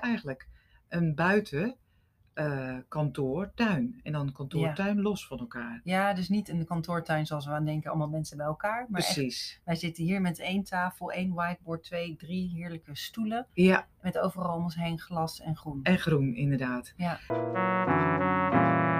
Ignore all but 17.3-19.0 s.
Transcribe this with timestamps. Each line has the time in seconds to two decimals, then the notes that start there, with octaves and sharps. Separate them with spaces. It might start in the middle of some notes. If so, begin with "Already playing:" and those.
Already playing: A#2 A#3 E4 B4
17.54 F#3
17.86 F#2 D3 E3 F#3 C#4
18.19 F#3
18.52 A#2 E3 G3 C#4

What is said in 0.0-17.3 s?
eigenlijk een buiten eh, kantoor, tuin. En dan kantoor, Ja. tuin los van elkaar. Ja, dus niet een kantoortuin zoals we aan denken, allemaal mensen bij elkaar. Maar echt, Precies. wij zitten hier met één tafel, één whiteboard, twee, drie heerlijke stoelen. Ja, Met overal om ons heen glas en groen. en groen inderdaad. Ja.